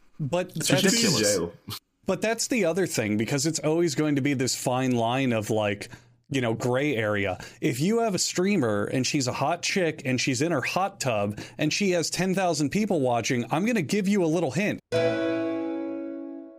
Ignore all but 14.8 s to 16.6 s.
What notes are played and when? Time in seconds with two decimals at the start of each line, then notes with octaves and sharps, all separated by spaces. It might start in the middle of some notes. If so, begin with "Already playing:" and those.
14.92 C#4 E4 B4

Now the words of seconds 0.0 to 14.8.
But Should that's, ridiculous. jail. But that's the other thing because it's always going to be this fine line of like, you know, gray area. If you have a streamer and she's a hot chick and she's in her hot tub and she has 10,000 people watching, I'm going to give you a little hint.